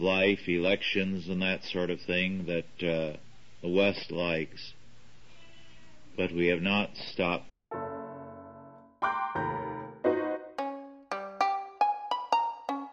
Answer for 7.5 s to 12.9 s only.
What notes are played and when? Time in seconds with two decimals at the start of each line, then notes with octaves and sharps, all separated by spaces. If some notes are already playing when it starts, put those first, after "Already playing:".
7.71 F#1 A4
9.02 G5 A#5 C6 D6 F#6 G6
9.35 F1 D#2 A#5 B5 G6
10.04 D#4 F4 F#4 B4 C5 D#5
10.58 C#4
11.12 G3
11.41 G4
11.81 G#5
12.11 B5
12.32 A#5
12.69 C#4